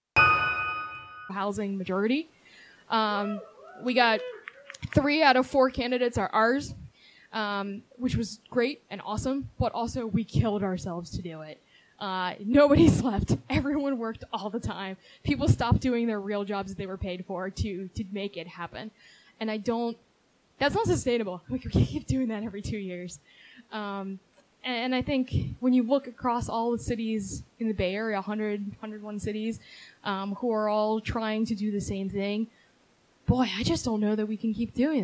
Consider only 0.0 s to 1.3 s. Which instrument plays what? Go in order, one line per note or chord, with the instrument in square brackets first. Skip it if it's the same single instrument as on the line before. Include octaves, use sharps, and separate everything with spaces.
[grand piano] D#6 F#6 D#7